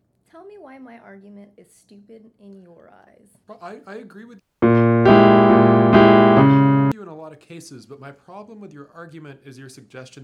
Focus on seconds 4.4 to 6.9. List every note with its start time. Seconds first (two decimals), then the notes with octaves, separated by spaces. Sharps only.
4.62 A#2
5.05 G#3 E4 G4
5.50 A#2
5.93 G#3 E4 G4
6.37 C#3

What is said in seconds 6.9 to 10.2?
you in a lot of cases, but my problem with your argument is your suggestion